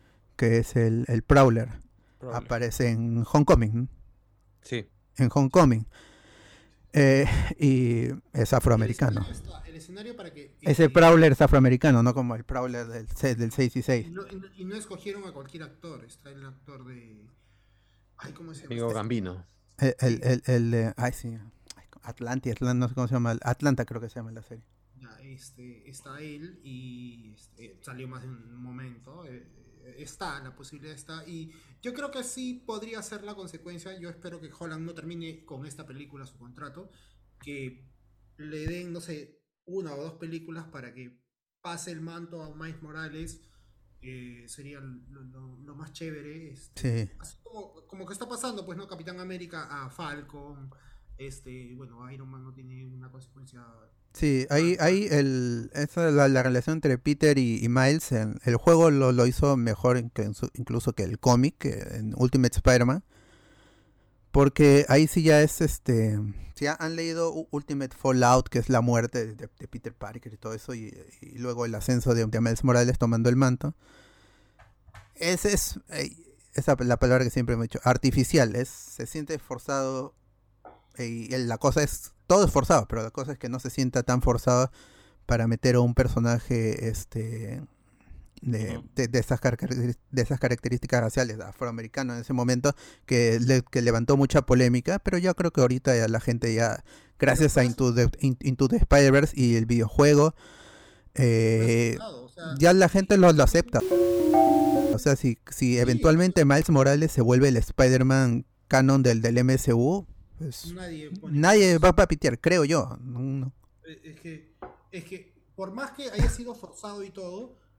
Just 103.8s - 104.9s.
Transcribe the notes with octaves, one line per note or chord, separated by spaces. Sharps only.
F#4
F4 C#5
D#4
E5 G5
D4
C#4 C#5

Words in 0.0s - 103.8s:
que es el, el Prowler, Prowler. aparece en Homecoming, Sí. en Homecoming, Eh, y es afroamericano. El escenario, está- el escenario para que. Ese eh, Prowler es afroamericano, no como el Prowler del, del 6 y 6. Y no, y no- y no escogieron a cualquier actor. Está el actor de. Ay, ¿cómo se llama? Amigo este? Gambino. El, el, el, el de- ay, sí. Atlanta, no sé cómo se llama. Atlanta creo que se llama la serie. Ya, este, está él y este, salió más de un momento. eh, está, la posibilidad está. Y yo creo que sí podría ser la consecuencia. Yo espero que Holland no termine con esta película su contrato. Que le den, no sé, una o dos películas para que pase el manto a Miles Morales. eh, sería lo, lo- lo más chévere. este, Sí. así como, como que está pasando, pues, ¿no? Capitán América a Falcon. Este, bueno, Iron Man no tiene una consecuencia Sí, ahí, ahí el, esa, la, la relación entre Peter y, y Miles, en- el juego lo, lo hizo mejor que incluso que el cómic, en Ultimate Spider-Man. Porque ahí sí ya es este. Si han leído Ultimate Fallout, que es la muerte de, de Peter Parker y todo eso, y, y luego el ascenso de, de Miles Morales tomando el manto. Ese es. esa es la palabra que siempre me he dicho. Artificial. Es, se siente forzado. Y la cosa es. Todo es forzado, pero la cosa es que no se sienta tan forzado para meter a un personaje este de, de- de esas, de esas características raciales afroamericano en ese momento que, le- que levantó mucha polémica, pero yo creo que ahorita ya la gente ya, gracias a Into the, In- Into the Spider-Verse y el videojuego, eh, ya la gente lo, lo acepta.